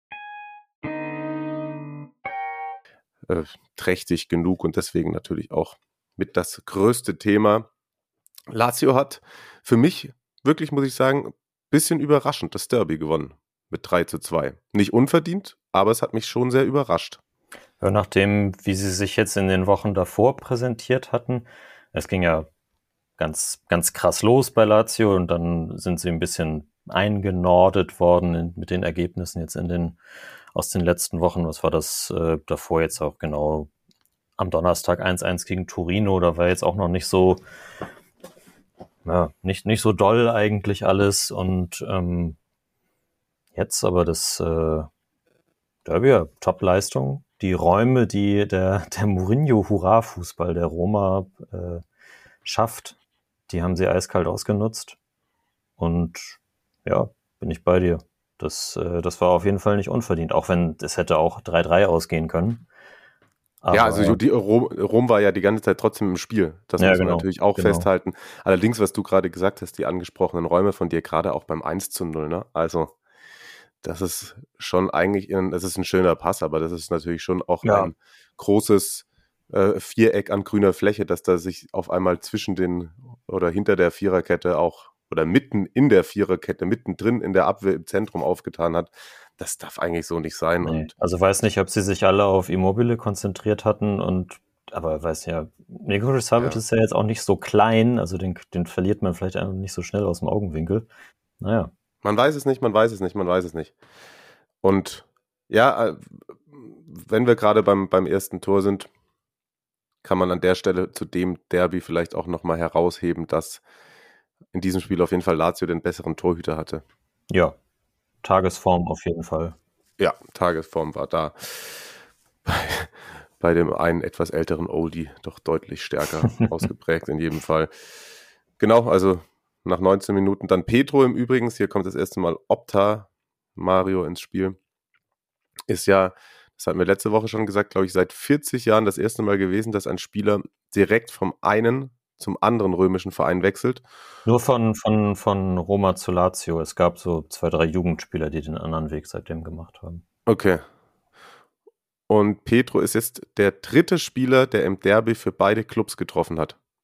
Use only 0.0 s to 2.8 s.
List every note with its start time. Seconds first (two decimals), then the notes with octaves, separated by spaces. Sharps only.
0.12 G#5
0.84 D3 B3 D#4 D#5
2.26 A#4 C#5 G5